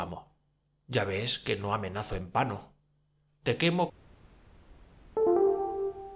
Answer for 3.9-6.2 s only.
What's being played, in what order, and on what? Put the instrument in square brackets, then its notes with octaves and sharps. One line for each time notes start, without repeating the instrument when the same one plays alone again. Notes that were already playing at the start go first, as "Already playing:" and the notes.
[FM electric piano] A4
F4
G4